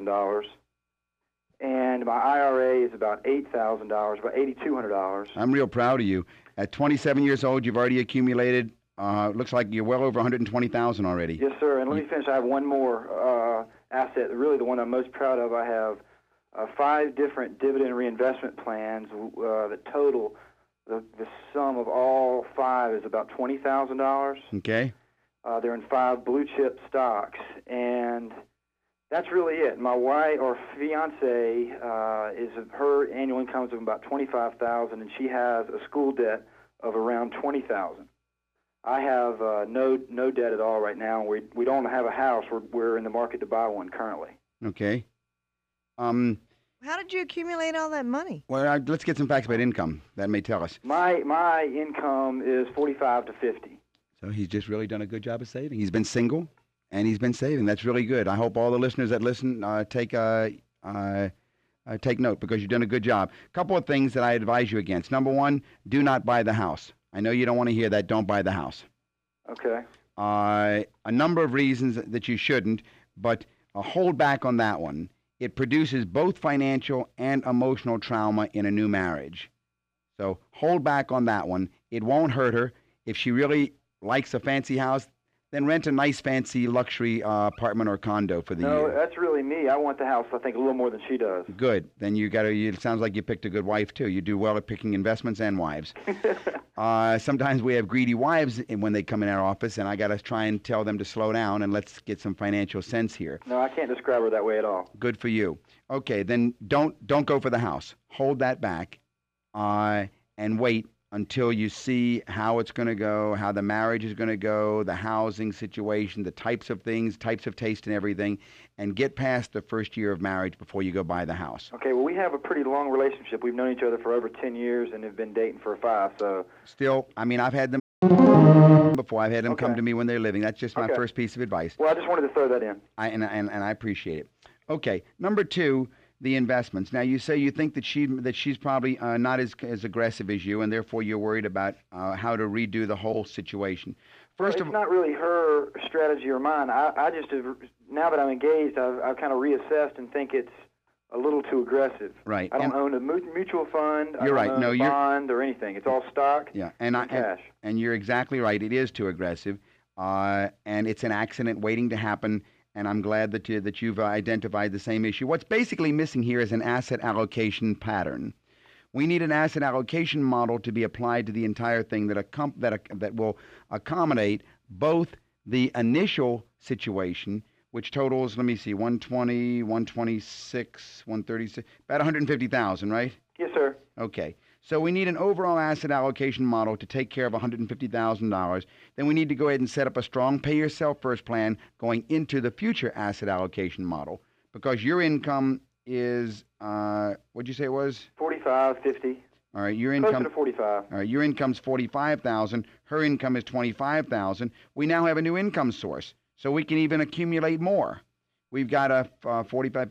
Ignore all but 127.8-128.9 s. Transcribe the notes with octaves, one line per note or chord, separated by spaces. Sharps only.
F#3
F3
C4
G#3
D#3